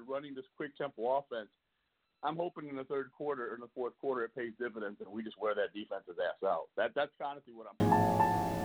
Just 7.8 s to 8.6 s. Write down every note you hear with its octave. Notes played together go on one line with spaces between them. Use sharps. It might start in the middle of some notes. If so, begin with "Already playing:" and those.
Already playing: A1 G#2 F3 G#3 B3 G#5
A5
A5